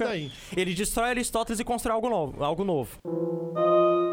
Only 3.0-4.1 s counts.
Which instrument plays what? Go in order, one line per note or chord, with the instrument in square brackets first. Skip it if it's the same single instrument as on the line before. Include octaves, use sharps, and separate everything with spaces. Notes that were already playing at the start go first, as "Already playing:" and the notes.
[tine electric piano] E3 F3
[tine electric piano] F3 F4 [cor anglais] D#5